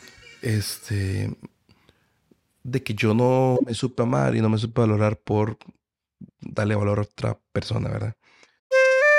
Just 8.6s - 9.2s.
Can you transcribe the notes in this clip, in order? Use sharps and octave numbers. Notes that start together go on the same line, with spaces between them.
C5
D5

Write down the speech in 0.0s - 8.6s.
este, de que yo no me supe amar y no me supe valorar por darle valor a otra persona, ¿verdad?